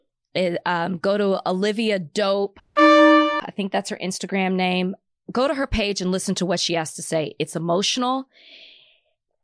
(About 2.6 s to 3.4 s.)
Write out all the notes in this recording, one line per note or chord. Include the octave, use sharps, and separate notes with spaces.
D#4 D5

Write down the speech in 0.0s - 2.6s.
It, um, go to Olivia Dope.